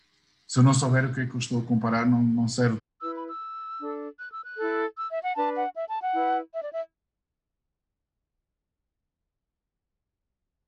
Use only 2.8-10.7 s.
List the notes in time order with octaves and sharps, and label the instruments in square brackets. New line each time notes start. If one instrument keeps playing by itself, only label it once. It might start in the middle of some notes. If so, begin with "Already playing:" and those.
[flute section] E4 B4 E6
B5
E6
D4 A4
F#6
E6
F#6
E4 A4
E6
E5
F#5
D4 B4 A5
F#5
E5
A5
F#5
E4 B4
E5
D5
E5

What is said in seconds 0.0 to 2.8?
Se eu não souber o que é que eu estou a comparar, não, não serve